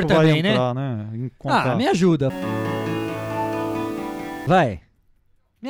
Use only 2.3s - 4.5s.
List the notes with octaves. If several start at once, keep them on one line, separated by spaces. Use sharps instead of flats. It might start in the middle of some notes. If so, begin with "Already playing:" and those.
Already playing: F#3 C#4
A2
E3
E3
A2
D4
B3
B3
G3
G3